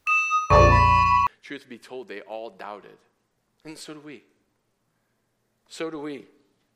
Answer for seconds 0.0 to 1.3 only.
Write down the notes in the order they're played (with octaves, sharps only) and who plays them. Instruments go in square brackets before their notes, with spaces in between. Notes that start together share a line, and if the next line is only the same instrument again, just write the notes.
[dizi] D#6 [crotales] E7
[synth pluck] A#1 F2 [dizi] D5 [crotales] C#6
[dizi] B5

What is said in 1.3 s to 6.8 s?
truth be told, they all doubted. And so do we. So do we.